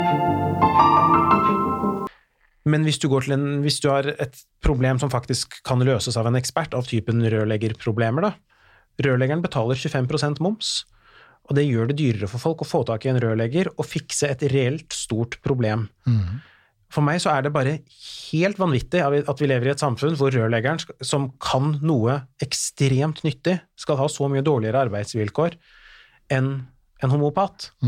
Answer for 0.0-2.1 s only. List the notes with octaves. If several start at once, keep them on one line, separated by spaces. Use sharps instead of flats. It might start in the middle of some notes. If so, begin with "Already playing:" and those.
Already playing: F3 F5 A5
D3
G1
D3
F2 A5 C6
E4 A#5 D6
E3 A#5 D6
F2 C6 E6
G3 C6 E6
G3
F2
G3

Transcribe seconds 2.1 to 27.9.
Men hvis du, går til en, hvis du har et problem som faktisk kan løses av en ekspert, av typen rørleggerproblemer, da. Rørleggeren betaler 25% moms, og det gjør det dyrere for folk å få tak i en rørlegger og fikse et reelt stort problem. For meg så er det bare helt vanvittig at vi- lever i et samfunn hvor rørleggeren, som kan noe ekstremt nyttig, skal ha så mye dårligere arbeidsvilkår enn en homopat,